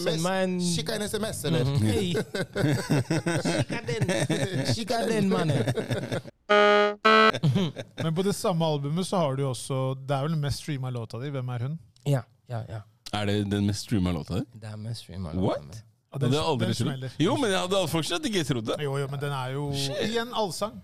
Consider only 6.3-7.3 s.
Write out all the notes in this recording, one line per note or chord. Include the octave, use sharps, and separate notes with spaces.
G#3
A3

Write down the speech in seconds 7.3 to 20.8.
Men på det samme albumet så har du også Det er vel den mest streama låta di. Hvem er hun? Ja, ja, ja. Er det den mest streama låta di? Det er med stream. What? Ja, Det hadde aldri den smeller. Jo, men jeg hadde fortsatt ikke trodd det. Jo, jo, men den er jo igjen allsang.